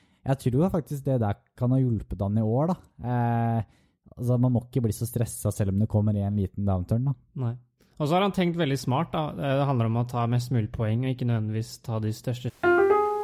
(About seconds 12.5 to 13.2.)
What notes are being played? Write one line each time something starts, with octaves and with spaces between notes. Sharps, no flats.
F4
G4
G#4